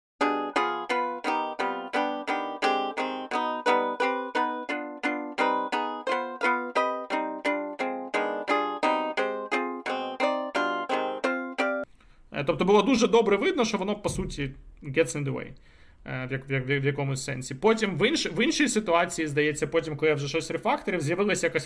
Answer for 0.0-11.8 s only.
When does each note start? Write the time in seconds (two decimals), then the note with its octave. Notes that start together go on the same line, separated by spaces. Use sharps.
0.21 B2 G3 D4 G#4
0.56 F3 B3 F4 G#4
0.89 F3 B3 F4 B4
1.24 D#3 B3 D#4 G4
1.59 C3 G3 B3 F4
1.93 G3 B3 D4 G4
2.27 D#3 B3 D4 G4
2.62 D3 G#3 C4 G4
2.97 C3 D#3 G#3 C4
3.31 B2 B3 D#4
3.66 G3 B3 D#4 B4
4.00 C4 G4 B4
4.35 B3 D#4 B4
4.69 B3 D4 F4
5.03 B3 D4 F4
5.38 G3 C4 D#4 B4
5.72 B3 D#4 G#4
6.07 B3 F4 C5
6.41 B3 F4 B4 F5
6.75 C4 G4 B4 D#5
7.10 G3 C4 D#4
7.45 G3 D4 F4
7.79 F3 G#3 C4
8.14 D#3 G#3 B3 D4
8.48 G3 D4 F4 G#4
8.83 B2 G3 C4 D#4
9.17 G#3 C4 G4 C5
9.52 C4 F4 G#4
9.86 B2 G#3 C4
10.20 C4 D#4 B4 D5
10.55 B2 G3 D4 F4
10.89 C3 D#3 G#3 C4
11.24 C4 F4 C5 F5
11.58 C4 G4 D5 F5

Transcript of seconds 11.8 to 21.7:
Е, тобто було дуже добре видно, що воно, по суті, gets in the way. Е, в в, в якомусь сенсі. Потім в інш, в іншій ситуації, здається, потім, коли я вже щось рефакторив, з'явилася якась